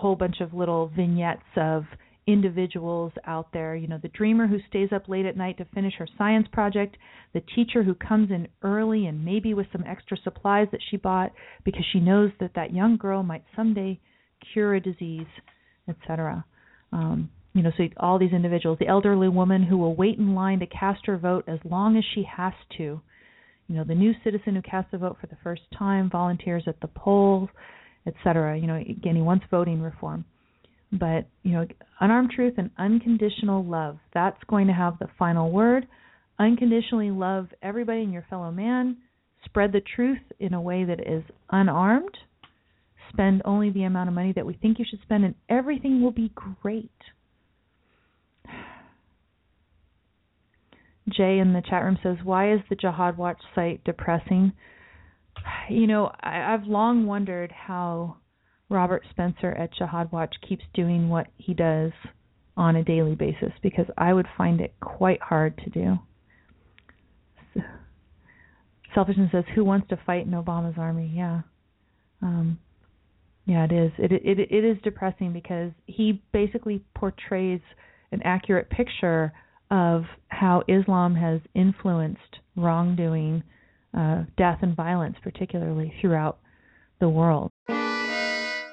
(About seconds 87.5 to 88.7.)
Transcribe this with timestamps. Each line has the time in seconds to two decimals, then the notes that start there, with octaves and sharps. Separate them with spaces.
87.69 A#3 D4 G#4 B4
88.08 D#4 F5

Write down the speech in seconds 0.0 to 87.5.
whole bunch of little vignettes of individuals out there. You know, the dreamer who stays up late at night to finish her science project, the teacher who comes in early and maybe with some extra supplies that she bought because she knows that that young girl might someday cure a disease, etc. Um, you know, so all these individuals, the elderly woman who will wait in line to cast her vote as long as she has to. You know, the new citizen who casts a vote for the first time, volunteers at the polls, etc. You know, again, he wants voting reform. But, you know, unarmed truth and unconditional love, that's going to have the final word. Unconditionally love everybody and your fellow man. Spread the truth in a way that is unarmed. Spend only the amount of money that we think you should spend, and everything will be great. Jay in the chat room says, Why is the Jihad Watch site depressing? You know, I, I've long wondered how Robert Spencer at Jihad Watch keeps doing what he does on a daily basis because I would find it quite hard to do. Selfishness says, "Who wants to fight in Obama's army?" Yeah, um, yeah, it is. It, it it is depressing because he basically portrays an accurate picture of how Islam has influenced wrongdoing, uh, death, and violence, particularly throughout the world.